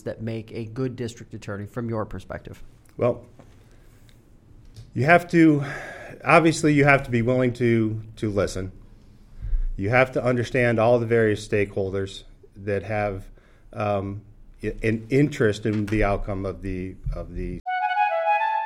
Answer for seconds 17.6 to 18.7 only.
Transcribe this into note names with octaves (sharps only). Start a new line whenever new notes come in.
F#5
G#5
F#5
G#5
E5
G#5
A5